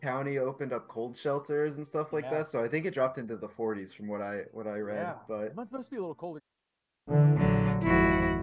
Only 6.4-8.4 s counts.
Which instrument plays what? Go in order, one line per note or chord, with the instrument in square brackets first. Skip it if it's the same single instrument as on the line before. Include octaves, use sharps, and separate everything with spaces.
[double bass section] D3 E3
[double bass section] A#1 [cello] D3 F#3
[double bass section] G#1 F2 [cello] E4 F#4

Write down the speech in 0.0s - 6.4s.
county opened up cold shelters and stuff like Yeah. that. So I think it dropped into the 40s from what I what I read. Yeah. But it must be a little colder?